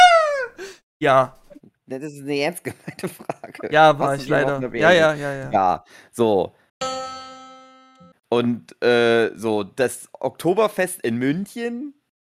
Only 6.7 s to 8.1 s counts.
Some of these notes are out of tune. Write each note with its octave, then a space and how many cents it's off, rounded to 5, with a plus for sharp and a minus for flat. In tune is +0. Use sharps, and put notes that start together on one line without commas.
C4 -5